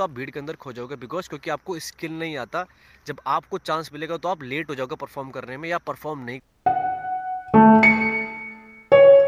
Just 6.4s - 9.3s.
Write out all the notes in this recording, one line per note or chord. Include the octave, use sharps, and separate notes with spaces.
F#5
A3
C#7
C#5